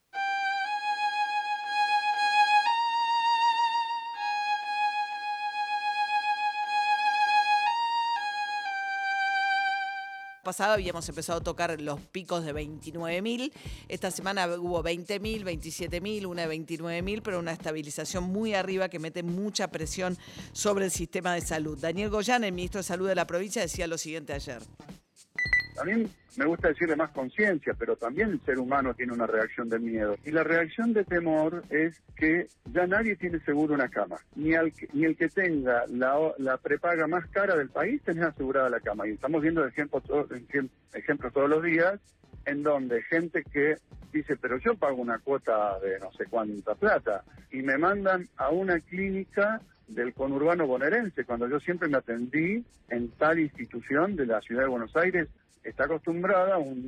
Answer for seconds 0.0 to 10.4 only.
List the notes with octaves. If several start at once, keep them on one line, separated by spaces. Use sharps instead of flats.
G5
G#5
G#5
G#5
A#5
G#5
G#5
G#5
G#5
A#5
G#5
G5